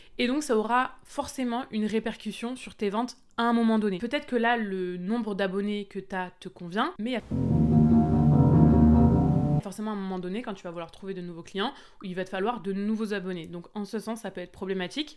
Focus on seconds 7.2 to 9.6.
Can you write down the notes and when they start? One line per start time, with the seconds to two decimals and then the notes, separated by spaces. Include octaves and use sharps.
7.31 F1
7.50 D#2
7.72 D#2
7.92 D#2
8.11 D3
8.32 F1
8.53 D#2
8.72 D#2
8.92 F1
9.13 D3
9.34 D3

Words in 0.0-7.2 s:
Et donc ça aura forcément une répercussion sur tes ventes à un moment donné. Peut-être que là, le nombre d'abonnés que tu as te convient, mais il y a